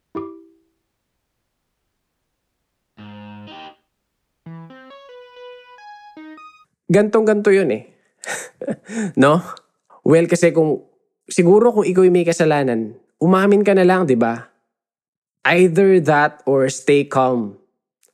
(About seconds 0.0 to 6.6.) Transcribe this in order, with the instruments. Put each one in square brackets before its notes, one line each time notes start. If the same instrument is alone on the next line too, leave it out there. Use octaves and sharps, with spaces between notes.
[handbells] E4 G4 D6
[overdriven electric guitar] G#2
D#4 G4
[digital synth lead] E3
C4
C#5
B4
B4
G#5
D#4
D#6